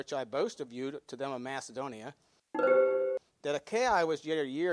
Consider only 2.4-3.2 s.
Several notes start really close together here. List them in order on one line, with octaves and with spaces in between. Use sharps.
D#4 B4 C5 G4